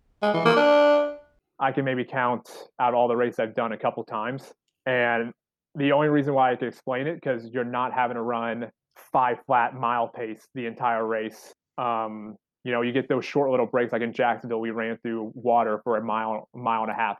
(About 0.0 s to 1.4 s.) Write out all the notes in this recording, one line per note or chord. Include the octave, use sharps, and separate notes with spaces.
G#3
E3
A#3
D4